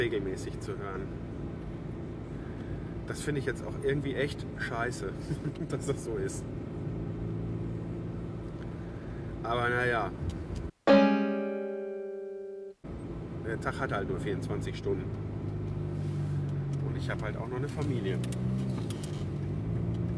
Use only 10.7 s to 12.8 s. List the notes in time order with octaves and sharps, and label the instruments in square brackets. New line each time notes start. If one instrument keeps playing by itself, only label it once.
[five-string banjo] G3 G#3 C#4